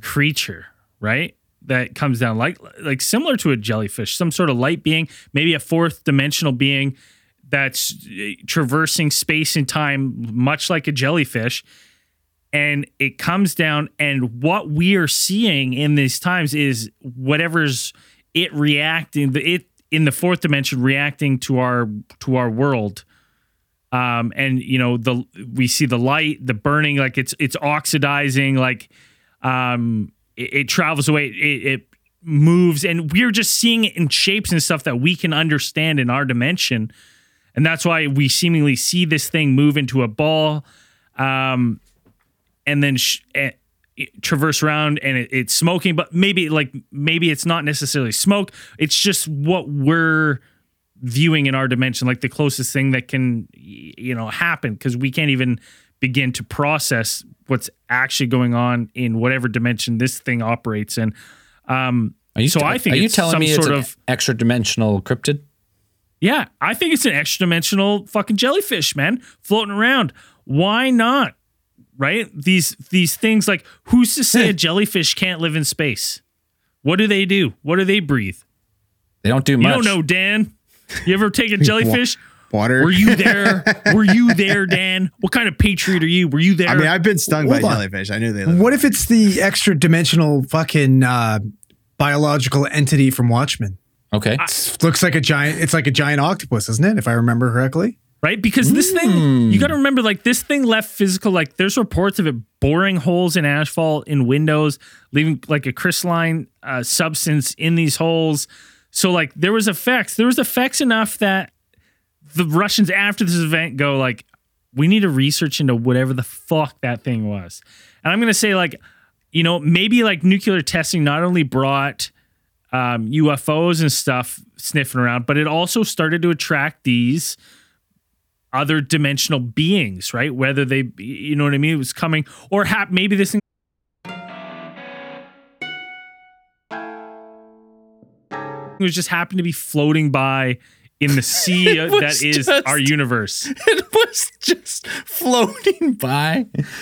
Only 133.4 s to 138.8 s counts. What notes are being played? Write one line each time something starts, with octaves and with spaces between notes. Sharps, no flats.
F#3 F5
E2 D4 E5
B3 C#4
F#5
A3 E4 F5 G5 G#5
G#2 C#3 G4 A4 G#5 A#5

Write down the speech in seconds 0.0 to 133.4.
creature, right? That comes down like like similar to a jellyfish, some sort of light being, maybe a fourth dimensional being that's uh, traversing space and time, much like a jellyfish. And it comes down, and what we are seeing in these times is whatever's it reacting, the it in the fourth dimension reacting to our to our world. Um, and you know the we see the light, the burning, like it's it's oxidizing, like um, it, it travels away, it, it moves, and we're just seeing it in shapes and stuff that we can understand in our dimension, and that's why we seemingly see this thing move into a ball, um, and then sh- eh, traverse around and it, it's smoking, but maybe like maybe it's not necessarily smoke. It's just what we're viewing in our dimension like the closest thing that can you know happen because we can't even begin to process what's actually going on in whatever dimension this thing operates in um Are you so t- i think are you it's telling some me it's sort of extra dimensional cryptid? yeah i think it's an extra dimensional fucking jellyfish man floating around why not right these these things like who's to say a jellyfish can't live in space what do they do what do they breathe They don't do you much. don't know dan you ever take a jellyfish Water. Were you there? Were you there, Dan? What kind of patriot are you? Were you there? I mean, I've been stung by Hold on. jellyfish. I knew they. Lived. What if it's the extra dimensional fucking uh, biological entity from Watchmen? Okay. Looks like a giant. It's like a giant octopus, isn't it? If I remember correctly. Right? Because this thing, you got to remember, like this thing left physical. Like there's reports of it boring holes in asphalt in windows, leaving like a crystalline uh, substance in these holes. So like there was effects. There was effects enough that the Russians after this event go like, we need to research into whatever the fuck that thing was. And I'm gonna say like, you know, maybe like nuclear testing not only brought um, UFOs and stuff sniffing around, but it also started to attract these other dimensional beings, right? Whether they, you know what I mean, it was coming, or hap- maybe this thing